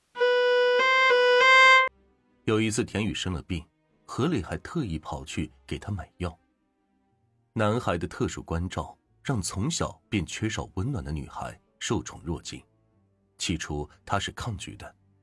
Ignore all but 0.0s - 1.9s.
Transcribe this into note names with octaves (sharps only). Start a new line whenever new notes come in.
B4
C5
B4
C5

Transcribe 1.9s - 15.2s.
有一次田宇生了病，何磊还特意跑去给他买药。男孩的特殊关照。让从小便缺少温暖的女孩受宠若惊。起初他是抗拒的，